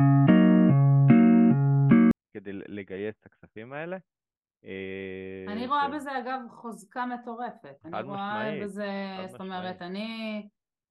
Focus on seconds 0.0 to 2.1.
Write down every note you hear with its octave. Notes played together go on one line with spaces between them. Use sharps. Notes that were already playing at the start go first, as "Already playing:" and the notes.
Already playing: C#3
F#3 A#3 D#4
C#3
F#3 A#3 D#4
C#3
F#3 A#3 D#4